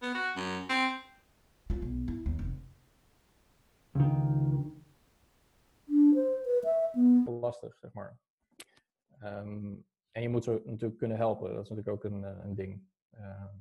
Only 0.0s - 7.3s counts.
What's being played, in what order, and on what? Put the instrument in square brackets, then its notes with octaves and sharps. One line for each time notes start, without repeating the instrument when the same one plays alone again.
[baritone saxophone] B3
F#4
F#2
C4
[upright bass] C#4 F4
B1
E4
D#2
F1
[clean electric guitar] C#2 D#3
[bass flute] D4
C5
B4
E5
B3